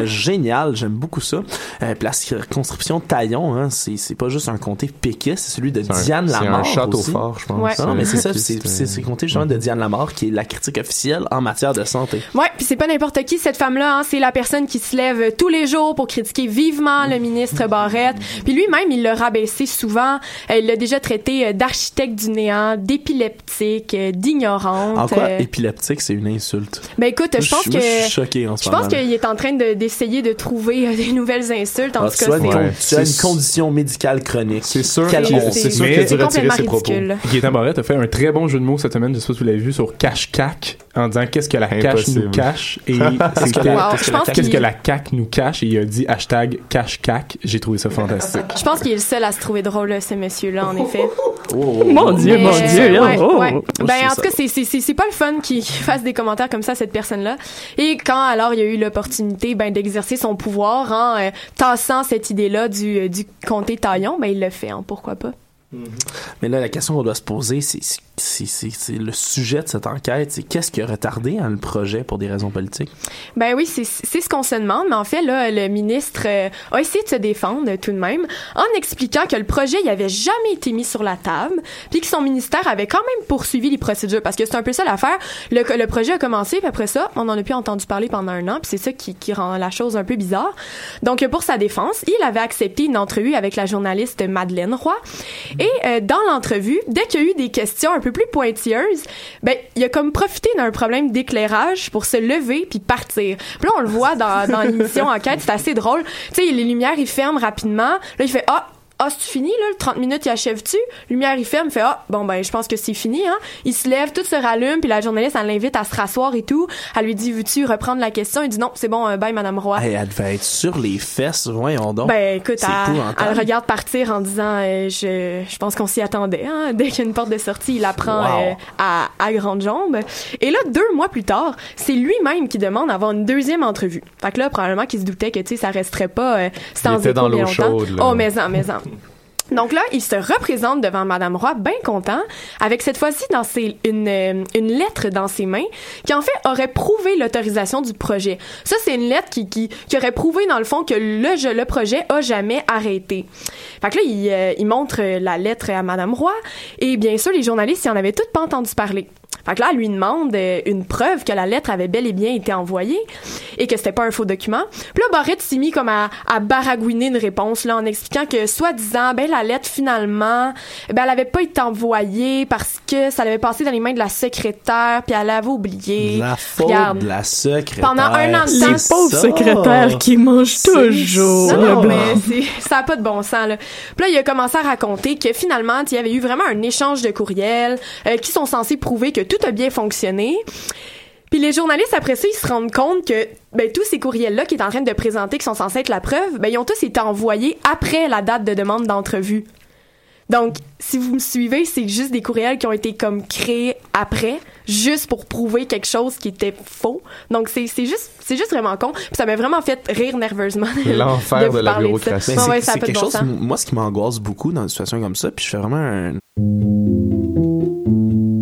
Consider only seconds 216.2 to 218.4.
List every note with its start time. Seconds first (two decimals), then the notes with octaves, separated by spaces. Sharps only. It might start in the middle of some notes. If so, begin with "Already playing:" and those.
216.37 G#2
216.62 G#2
216.87 F2
217.11 E4
217.36 E3
217.60 F4
217.86 A2
218.10 A2